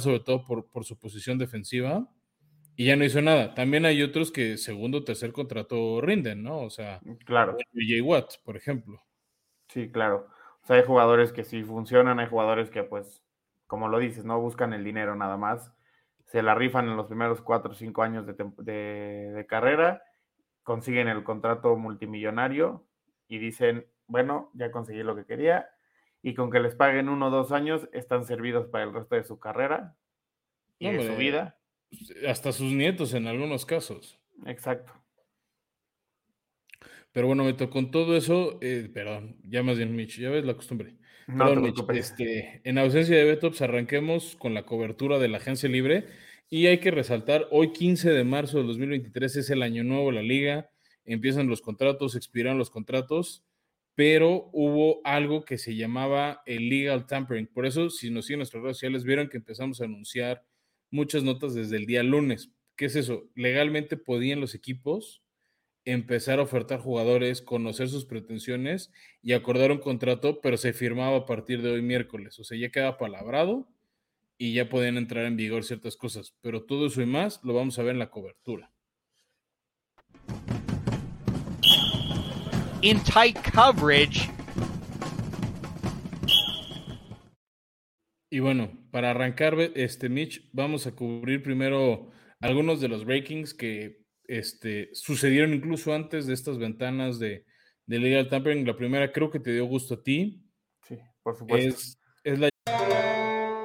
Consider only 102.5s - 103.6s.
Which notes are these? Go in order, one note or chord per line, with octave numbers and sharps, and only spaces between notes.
A#3
G3
A3